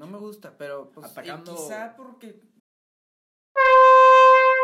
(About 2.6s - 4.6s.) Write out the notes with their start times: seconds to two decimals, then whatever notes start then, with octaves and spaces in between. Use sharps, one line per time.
3.58 C5